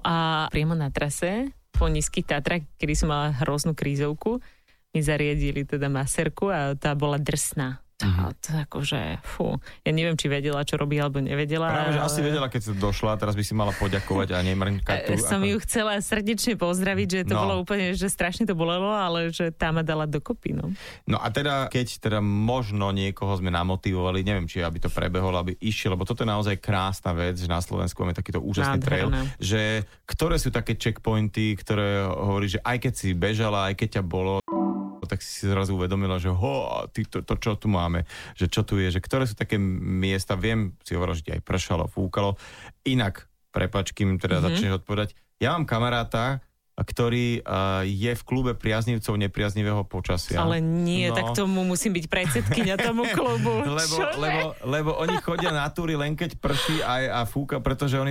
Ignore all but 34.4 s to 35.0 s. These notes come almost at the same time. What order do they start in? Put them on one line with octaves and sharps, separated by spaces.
E4 G3 B3 D4